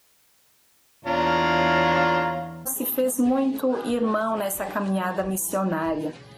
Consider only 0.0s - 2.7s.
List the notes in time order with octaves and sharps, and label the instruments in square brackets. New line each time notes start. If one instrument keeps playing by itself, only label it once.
[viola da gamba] E2 [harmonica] D4 F4 A#5 [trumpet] C#5 [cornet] F5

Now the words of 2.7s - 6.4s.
se fez muito irmão nessa caminhada missionária,